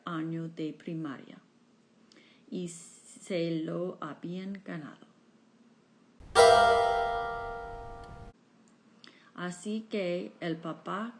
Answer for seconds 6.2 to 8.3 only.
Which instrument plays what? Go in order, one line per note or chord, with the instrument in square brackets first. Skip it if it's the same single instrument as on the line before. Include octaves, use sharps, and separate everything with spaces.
[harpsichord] G4 A#4 B4 E5 F5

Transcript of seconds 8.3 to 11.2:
Así que el papá